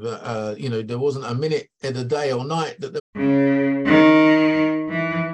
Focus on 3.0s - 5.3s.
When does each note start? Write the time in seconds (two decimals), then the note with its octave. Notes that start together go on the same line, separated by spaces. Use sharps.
3.15 C#3
3.85 D#3
4.89 E3